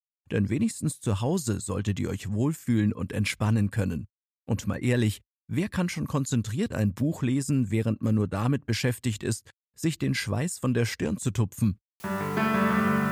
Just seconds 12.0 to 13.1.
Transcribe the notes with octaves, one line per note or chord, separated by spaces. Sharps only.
G2
D3
A3
G2
G2
D3